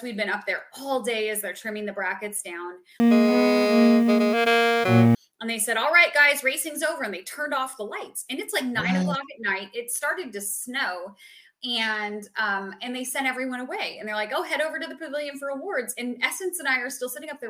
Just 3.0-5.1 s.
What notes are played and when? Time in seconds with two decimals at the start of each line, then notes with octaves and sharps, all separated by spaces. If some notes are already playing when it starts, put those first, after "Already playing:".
Already playing: A#3
3.12 G#3
3.30 B3
3.69 A#3
4.08 G#3
4.20 G#3
4.34 A#3
4.47 A#3
4.85 A#2 F#3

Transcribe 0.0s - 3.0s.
We'd been up there all day as they're trimming the brackets down.